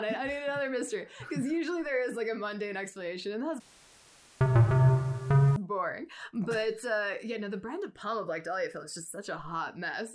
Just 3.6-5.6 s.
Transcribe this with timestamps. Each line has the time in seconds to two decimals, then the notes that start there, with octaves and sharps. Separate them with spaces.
4.41 C3
4.55 A#2
4.71 C3
5.30 C#3